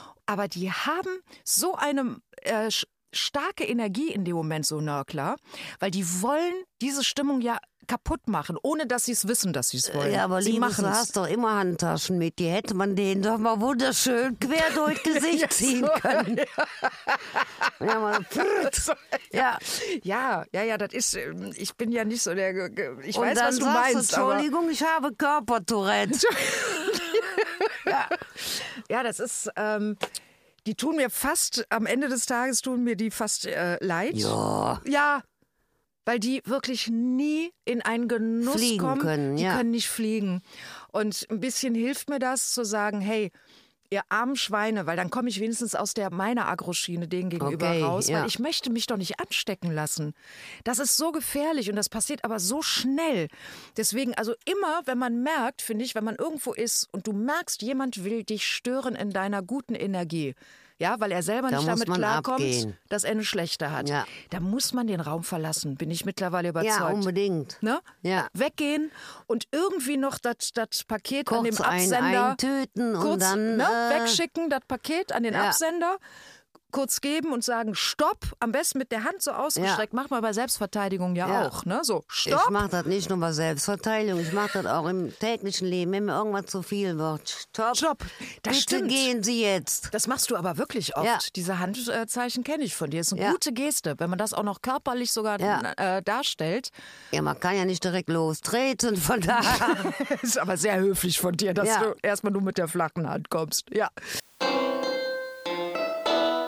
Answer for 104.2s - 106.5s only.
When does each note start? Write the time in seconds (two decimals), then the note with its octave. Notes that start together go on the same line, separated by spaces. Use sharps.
104.41 E3 C4 C#4 C5
104.83 C5
105.46 F3
105.75 E5
106.06 B3 E4 D5 E5 B5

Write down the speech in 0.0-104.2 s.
Aber die haben so eine äh, starke Energie in dem Moment, so Nörgler, weil die wollen diese Stimmung ja kaputt machen, ohne dass sie es wissen, dass sie es wollen. Ja, aber sie Liebes, machen du hast doch immer Handtaschen mit. Die hätte man denen doch mal wunderschön quer durchs Gesicht ziehen können. Ja, mal, ja. Ja, ja, ja, das ist, ähm, ich bin ja nicht so der, ich Und weiß, was du meinst, du, Entschuldigung, ich habe Körpertourette. ja, das ist, ähm, die tun mir fast, am Ende des Tages tun mir die fast äh, leid. Ja. Ja, weil die wirklich nie in einen Genuss Fliegen kommen. können, die ja. können nicht fliegen. Und ein bisschen hilft mir das zu sagen, hey, ihr armen Schweine, weil dann komme ich wenigstens aus der meiner Agroschiene denen gegenüber Okay, raus, ja. weil ich möchte mich doch nicht anstecken lassen. Das ist so gefährlich und das passiert aber so schnell. Deswegen, also immer, wenn man merkt, finde ich, wenn man irgendwo ist und du merkst, jemand will dich stören in deiner guten Energie, ja, weil er selber Da nicht damit klarkommt, abgehen. dass er eine schlechte hat. Ja. Da muss man den Raum verlassen, bin ich mittlerweile überzeugt. Ja, unbedingt. Ne? Ja. Weggehen und irgendwie noch das das Paket an dem Kurz ein- Absender eintüten und kurz, dann, ne, äh, wegschicken, das Paket an den Ja. Absender kurz geben und sagen Stopp, am besten mit der Hand so ausgestreckt. Macht man bei Selbstverteidigung ja, Ja. auch, ne? So Ich Stopp. mache das nicht nur bei Selbstverteidigung, ich mache das auch im täglichen Leben, wenn mir irgendwas zu viel wird. Stopp. Stopp. Das Bitte stimmt. gehen Sie jetzt. Das machst du aber wirklich oft. Ja. Diese Handzeichen kenne ich von dir. Ist eine Ja. gute Geste, wenn man das auch noch körperlich sogar Ja. äh, darstellt. Ja, man kann ja nicht direkt lostreten, von daher. ist aber sehr höflich von dir, dass Ja. du erstmal nur mit der flachen Hand kommst. Ja,